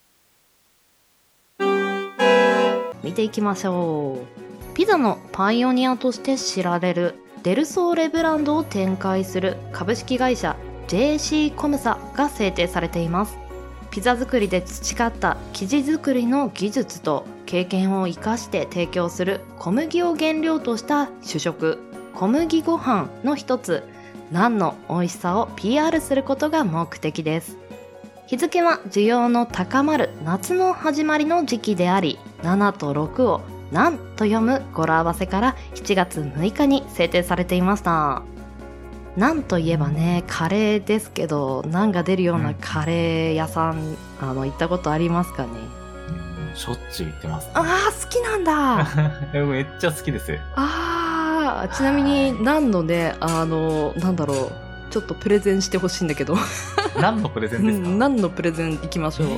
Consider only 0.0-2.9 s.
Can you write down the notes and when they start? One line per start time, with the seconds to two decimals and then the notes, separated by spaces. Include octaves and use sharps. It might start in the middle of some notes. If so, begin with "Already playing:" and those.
1.60 G3 B3 C#4 G4
2.19 G3 A#3 C4 B4 E5 G#5